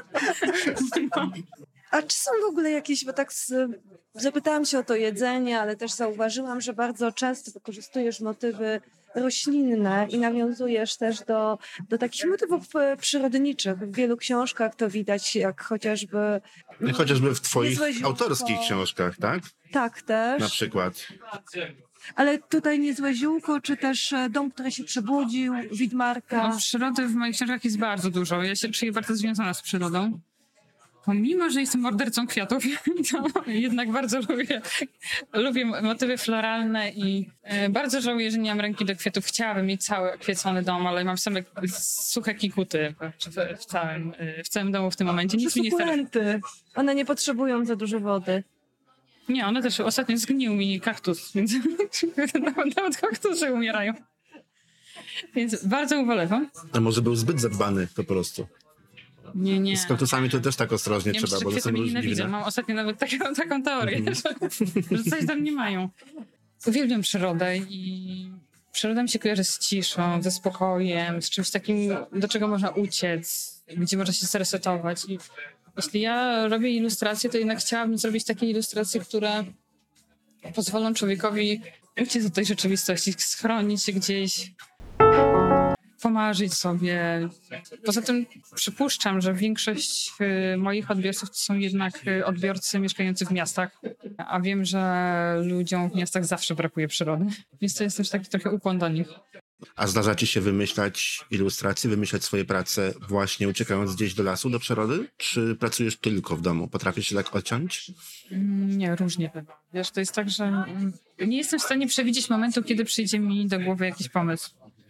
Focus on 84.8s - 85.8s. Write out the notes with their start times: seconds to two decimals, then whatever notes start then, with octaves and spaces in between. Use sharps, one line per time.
85.00 G1 A4
85.17 C#4
85.34 F#3
85.51 C#4